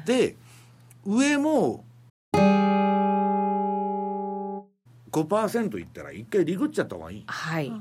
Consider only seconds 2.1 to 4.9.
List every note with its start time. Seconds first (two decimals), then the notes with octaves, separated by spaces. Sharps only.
2.34 G3 G#4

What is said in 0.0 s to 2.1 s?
で、上も